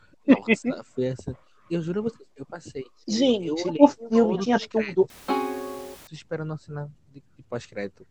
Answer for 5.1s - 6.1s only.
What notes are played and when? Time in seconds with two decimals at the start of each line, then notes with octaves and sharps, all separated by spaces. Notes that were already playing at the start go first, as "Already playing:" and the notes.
5.28 C4 C#4 F#4 G#4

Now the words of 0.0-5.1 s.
Nossa, foi essa. Eu juro a vocês, eu passei. Gente, eu olhei o filme tinha acho que um do...